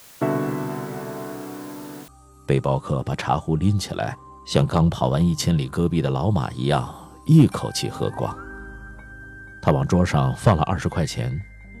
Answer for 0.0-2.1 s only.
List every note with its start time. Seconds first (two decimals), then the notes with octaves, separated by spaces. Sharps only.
0.21 C2 B2 D3 F#4 E5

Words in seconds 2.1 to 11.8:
背包客把茶壶拎起来，像刚跑完一千里戈壁的老马一样，一口气喝光。他往桌上放了二十块钱，